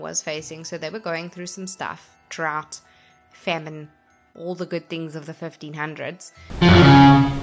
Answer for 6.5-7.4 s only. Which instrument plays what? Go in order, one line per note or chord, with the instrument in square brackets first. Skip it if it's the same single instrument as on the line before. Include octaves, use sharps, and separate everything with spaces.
[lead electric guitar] F3
F#2
F3
C#3